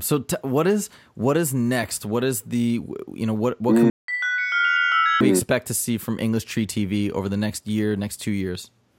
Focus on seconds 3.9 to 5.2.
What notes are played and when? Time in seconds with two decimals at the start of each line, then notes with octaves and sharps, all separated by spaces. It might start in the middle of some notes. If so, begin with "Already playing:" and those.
4.08 B6
4.22 F#6
4.38 C#7
4.52 F6
4.65 F7
4.76 F7
4.92 E6
5.06 G#6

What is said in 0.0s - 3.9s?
So t- what is what is next? What is the you know what what can mm.